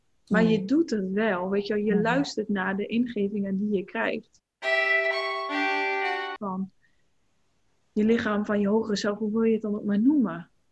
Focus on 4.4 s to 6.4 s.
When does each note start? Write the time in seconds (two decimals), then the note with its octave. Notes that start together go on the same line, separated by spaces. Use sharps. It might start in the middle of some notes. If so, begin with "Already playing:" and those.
4.62 G4 E5
5.13 C#6
5.49 D4 G4
6.03 F#4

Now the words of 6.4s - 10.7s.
van je lichaam, van je hogere zelf, hoe wil je het dan ook maar noemen?